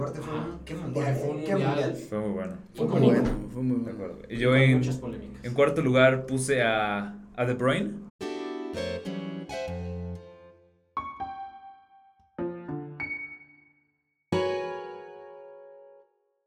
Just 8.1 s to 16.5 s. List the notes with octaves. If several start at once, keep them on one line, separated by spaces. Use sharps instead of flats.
B3 D4 E4 F#4 G4 A4
F2 A3 A#4 C5 C#5
E3 F#3 G3 C#4 D4
C5 E5 F#5 G#5
F2
F3
C#6
G5
F3
D3
C#7
F#4 G#4 A#4 B4 C#5 G#5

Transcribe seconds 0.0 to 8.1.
aparte fue Ajá. ¿Qué Porque mundial? fue un? ¿Qué mundial. mundial? Fue muy bueno. Fue Fue muy bueno, fue muy De bueno. acuerdo. Y Yo en, muchas polémicas. en cuarto lugar puse a, a De Bruyne.